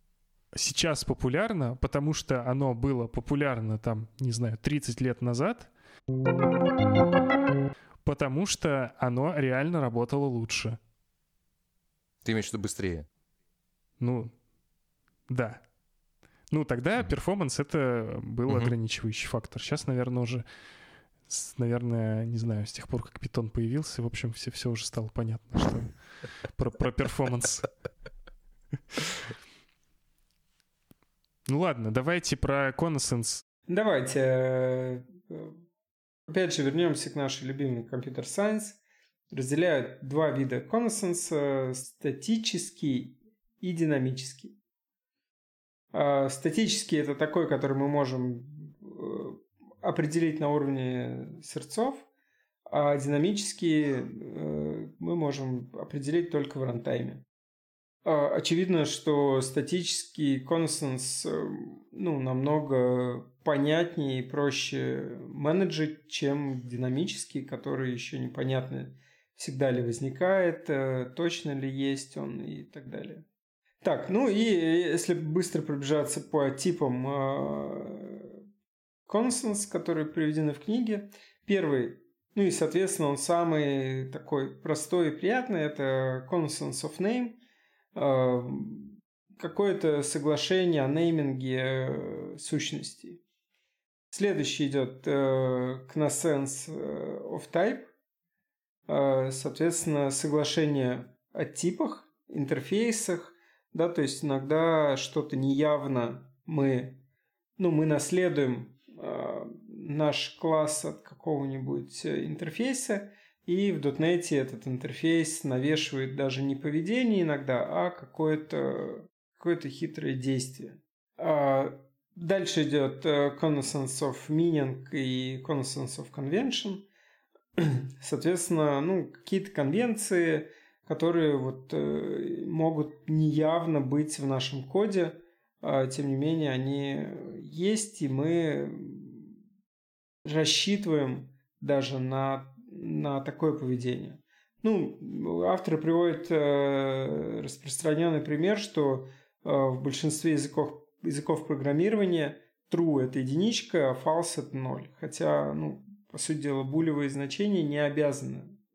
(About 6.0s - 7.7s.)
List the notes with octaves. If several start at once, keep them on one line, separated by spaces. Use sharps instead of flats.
C3
F3 A#4
G#4
C4
A#4
C4 C#5
G#2 F5
F3 F5
C4 C#5
C#4 E5
C#3 C5